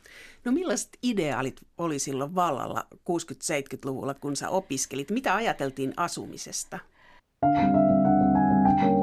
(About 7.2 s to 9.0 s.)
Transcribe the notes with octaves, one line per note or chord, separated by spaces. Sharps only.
D3 F5
G3 C4
D3 E5
G3 C4
D3 F#5
G3 C4
D3 G#5
G3 C4
D3 G5
G3 A#3 C#4